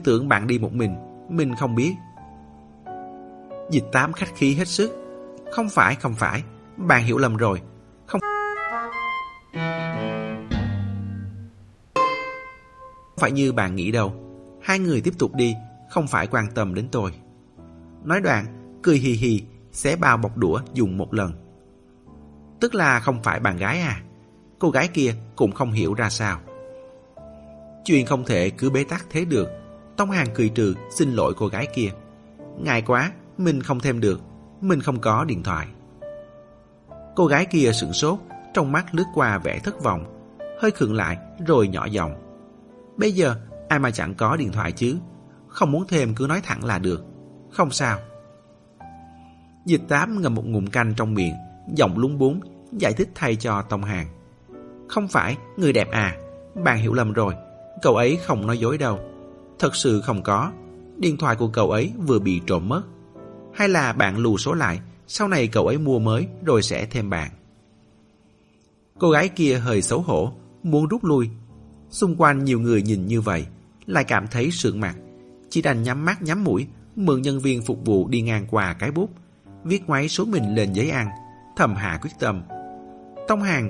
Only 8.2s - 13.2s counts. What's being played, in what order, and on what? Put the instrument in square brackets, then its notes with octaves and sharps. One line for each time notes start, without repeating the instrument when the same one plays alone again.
[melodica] G#4
E5
A#3
C6
[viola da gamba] E3
A2
[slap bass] G2 A#3
[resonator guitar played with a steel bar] C5